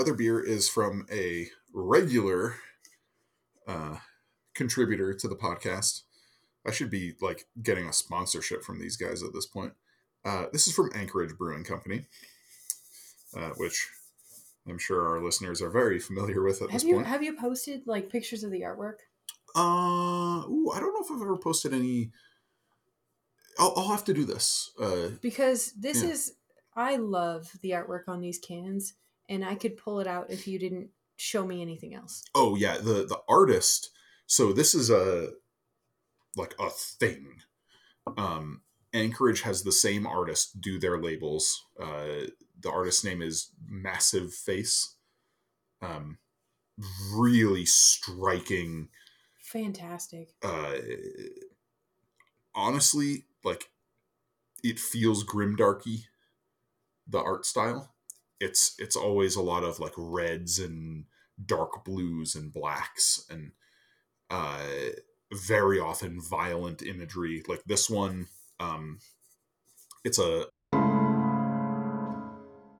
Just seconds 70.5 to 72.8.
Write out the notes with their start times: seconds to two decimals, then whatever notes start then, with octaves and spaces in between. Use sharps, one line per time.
70.72 G#2 C#3 A3 E4 B5 C6